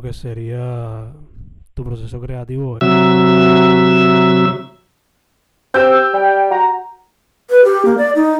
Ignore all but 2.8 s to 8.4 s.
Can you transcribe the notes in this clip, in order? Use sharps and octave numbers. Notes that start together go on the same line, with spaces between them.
C3 F#3 E5
C4 G4 E6 G6
G3 G5
F#4 A#5
B4
G4
A#3
D5
D#4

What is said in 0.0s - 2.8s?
que sería tu proceso creativo,